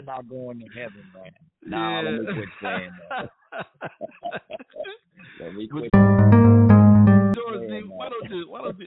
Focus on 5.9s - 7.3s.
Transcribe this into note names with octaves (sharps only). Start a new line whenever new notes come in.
G#2 G3
G#2
A#3
G#2
G#2 G#3
G#2
G3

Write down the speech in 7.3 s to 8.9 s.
George Gee, why don't you why don't you